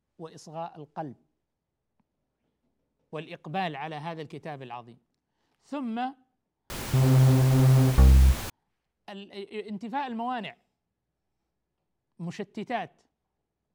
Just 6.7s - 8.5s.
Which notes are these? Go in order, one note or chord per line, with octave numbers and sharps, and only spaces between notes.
C3
C2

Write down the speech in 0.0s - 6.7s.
وإصغاء القلب. والإقبال على هذا الكتاب العظيم. ثم